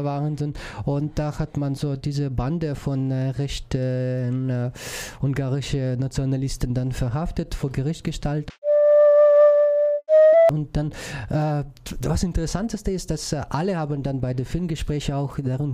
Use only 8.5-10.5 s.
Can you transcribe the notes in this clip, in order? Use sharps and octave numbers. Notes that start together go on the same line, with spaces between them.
D5
D#5
E5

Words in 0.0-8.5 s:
waren sie, und da hat man so diese Bande von äh, rechten äh, ungarische Nationalisten dann verhaftet, vor Gericht gestellt.